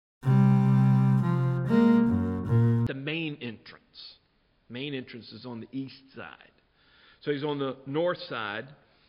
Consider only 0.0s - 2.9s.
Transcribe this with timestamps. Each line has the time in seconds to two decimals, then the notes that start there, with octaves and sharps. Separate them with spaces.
0.23 C3 G3
1.21 C3 F3
1.67 G#3 A#3
2.06 F#2
2.46 A#2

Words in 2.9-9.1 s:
the main entrance. Main entrance is on the east side. So he's on the north side.